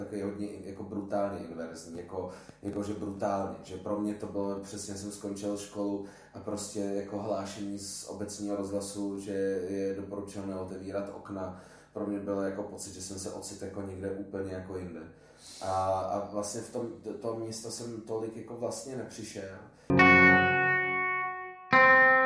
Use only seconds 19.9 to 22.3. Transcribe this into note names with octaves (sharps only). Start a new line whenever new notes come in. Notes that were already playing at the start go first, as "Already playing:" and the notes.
Already playing: F#2 C#3 F3
F#4
C4